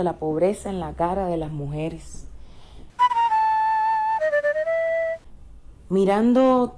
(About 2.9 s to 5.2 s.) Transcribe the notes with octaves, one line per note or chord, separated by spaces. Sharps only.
B5
B5
A#5
A5
D#5
D5
D5
D#5
E5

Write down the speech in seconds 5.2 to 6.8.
mirando